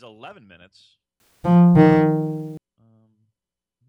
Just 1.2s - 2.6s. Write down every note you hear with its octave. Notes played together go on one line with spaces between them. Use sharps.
F3
D#3